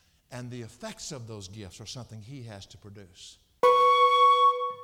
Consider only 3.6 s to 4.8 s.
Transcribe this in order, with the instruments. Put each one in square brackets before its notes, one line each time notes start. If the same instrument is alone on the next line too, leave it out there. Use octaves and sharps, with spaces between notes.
[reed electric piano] B4 [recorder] C#6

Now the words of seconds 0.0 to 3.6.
And the effects of those gifts are something He has to produce.